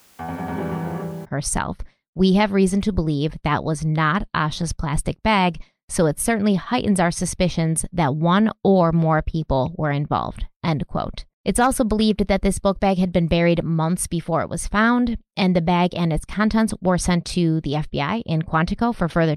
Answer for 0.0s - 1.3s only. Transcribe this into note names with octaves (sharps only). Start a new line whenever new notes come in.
E2
F2
E2 G2
F2 G#2
E3 G3
E3 G3
F3 G#3
E3 G3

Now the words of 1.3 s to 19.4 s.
herself. We have reason to believe that was not Asha's plastic bag, so it certainly heightens our suspicions that one or more people were involved. End quote. It's also believed that this book bag had been buried months before it was found, and the bag and its contents were sent to the FBI in Quantico for further